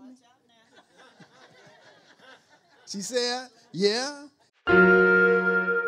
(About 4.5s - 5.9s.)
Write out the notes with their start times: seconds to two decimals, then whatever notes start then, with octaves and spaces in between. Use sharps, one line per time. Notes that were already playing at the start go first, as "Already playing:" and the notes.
4.67 F#3 F4 A#4 F6